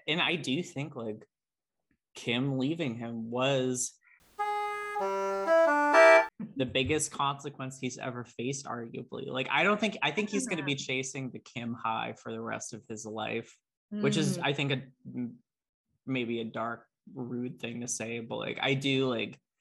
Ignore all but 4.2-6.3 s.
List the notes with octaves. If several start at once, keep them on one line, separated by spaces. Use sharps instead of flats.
G#4
G3
E4
D4
E4 G4 A#4 A5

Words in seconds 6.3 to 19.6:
the biggest consequence he's ever faced, arguably. Like, I don't think, I think he's going to be chasing the Kim high for the rest of his life, mm. which is, mm. I think, a maybe a dark, rude thing to say, but like, I do like